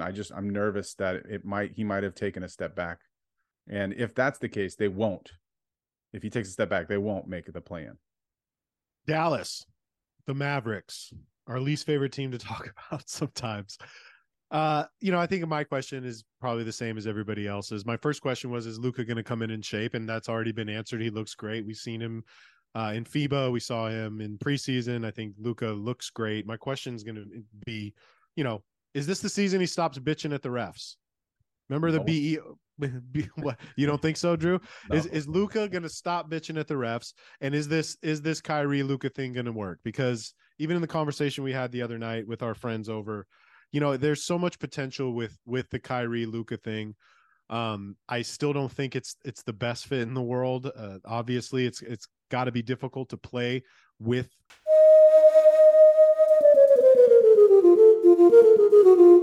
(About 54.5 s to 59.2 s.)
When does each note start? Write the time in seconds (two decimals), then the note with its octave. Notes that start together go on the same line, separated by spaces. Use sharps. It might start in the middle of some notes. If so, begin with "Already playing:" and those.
54.68 D#5
56.29 D#5
56.42 D5
56.55 C#5
56.69 C#5
56.77 B4
56.82 C5
56.96 B4
57.09 A#4
57.22 A4
57.36 G#4
57.49 G4
57.62 F4
57.77 A4
58.03 F4
58.17 F4
58.31 A#4
58.43 A4
58.58 G#4
58.71 G#4
58.84 F#4
58.97 F4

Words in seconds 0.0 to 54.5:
I just I'm nervous that it might he might have taken a step back, and if that's the case, they won't. If he takes a step back, they won't make the plan. Dallas, the Mavericks, our least favorite team to talk about sometimes. Uh, you know, I think my question is probably the same as everybody else's. My first question was, is Luka going to come in in shape? And that's already been answered. He looks great. We've seen him uh, in FIBA. We saw him in preseason. I think Luka looks great. My question is going to be, you know, is this the season he stops bitching at the refs? Remember the no. BE you don't think so, Drew? No. Is is Luka gonna stop bitching at the refs? And is this is this Kyrie Luka thing gonna work? Because even in the conversation we had the other night with our friends over, you know, there's so much potential with with the Kyrie Luka thing. Um, I still don't think it's it's the best fit in the world. Uh, obviously, it's it's got to be difficult to play with